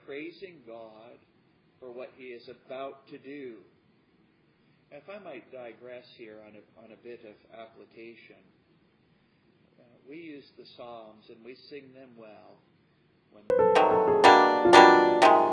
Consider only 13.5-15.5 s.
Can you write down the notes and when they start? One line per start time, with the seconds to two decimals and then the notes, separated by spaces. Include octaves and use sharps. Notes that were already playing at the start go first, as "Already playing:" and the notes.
Already playing: B4 C5
13.59 A4
13.75 C3 D#3 F#3
13.91 A4
14.08 G#4
14.24 B2 G3 A#3 D4 F#4
14.65 F4
14.72 B2 G3 A#3 D4 F#4
15.22 C3 D#3 G#3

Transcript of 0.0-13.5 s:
praising God for what He is about to do if I might digress here on a, on a bit of application, uh, we use the Psalms and we sing them well when